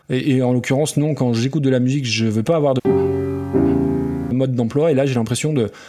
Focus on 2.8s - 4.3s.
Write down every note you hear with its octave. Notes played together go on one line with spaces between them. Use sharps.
F#2 C#3 F#3 G4
E2 C#3 G3